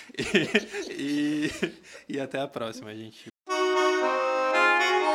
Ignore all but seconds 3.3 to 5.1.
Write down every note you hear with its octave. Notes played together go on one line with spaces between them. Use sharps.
D#4 F#4
D#4 F#4
C4 D#4
F4 G#4
F#4
G#4
D#4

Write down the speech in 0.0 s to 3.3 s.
E, e, e até a próxima, gente.